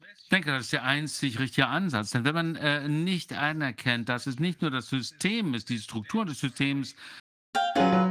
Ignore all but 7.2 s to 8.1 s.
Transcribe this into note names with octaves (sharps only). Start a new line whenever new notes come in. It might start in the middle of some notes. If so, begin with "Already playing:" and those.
F5 G5
F#3 C#4 F4 G#4 B4
F#3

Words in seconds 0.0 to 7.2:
Ich denke, das ist der einzig richtige Ansatz. Denn wenn man äh, nicht anerkennt, dass es nicht nur das System ist, die Strukturen des Systems